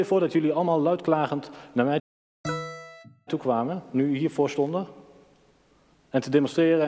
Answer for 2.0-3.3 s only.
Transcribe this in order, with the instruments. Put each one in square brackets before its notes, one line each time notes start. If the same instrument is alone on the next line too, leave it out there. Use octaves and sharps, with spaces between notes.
[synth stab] D#3 B4 [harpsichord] E5